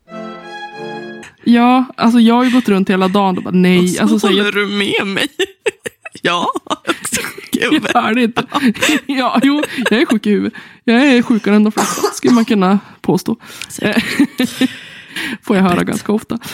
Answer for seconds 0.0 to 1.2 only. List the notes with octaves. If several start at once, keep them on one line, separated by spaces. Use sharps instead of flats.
F3 A3 C4 E5
G#5
D3 F3 A3 G#5